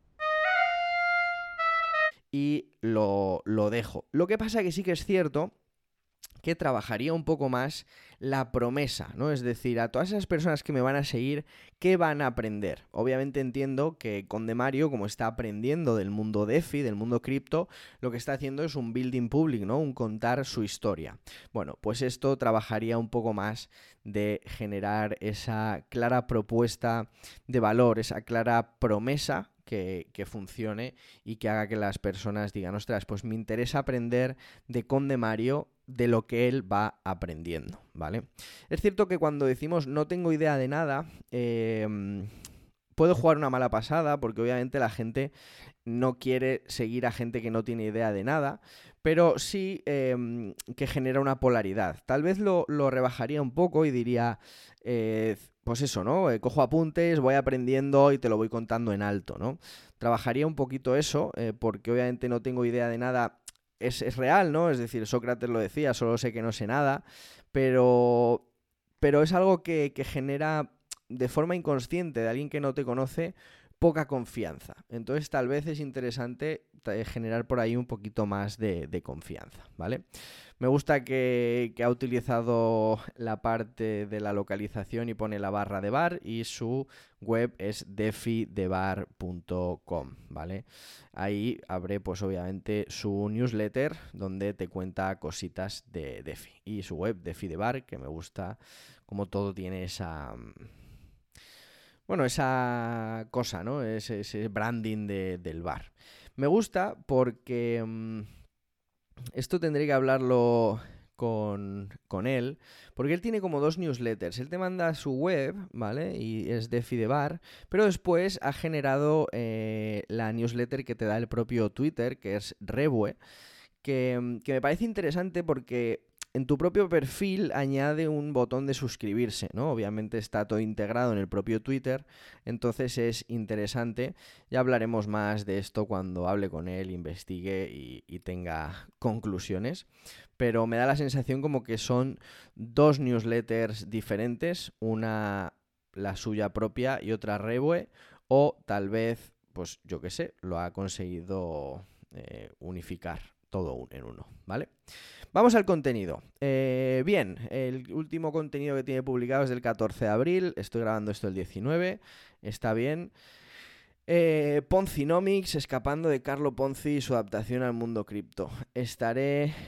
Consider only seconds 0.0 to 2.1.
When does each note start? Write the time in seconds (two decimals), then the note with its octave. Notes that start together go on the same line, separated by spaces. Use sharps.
0.21 D#5
0.45 F#5
0.56 F5
1.59 E5
1.82 E5
1.94 D#5